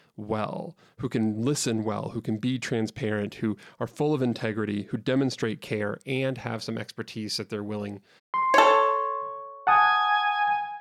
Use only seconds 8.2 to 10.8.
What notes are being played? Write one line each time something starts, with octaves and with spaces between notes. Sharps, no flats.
C6
A4 C#5
F#5 G#5 A5 D#6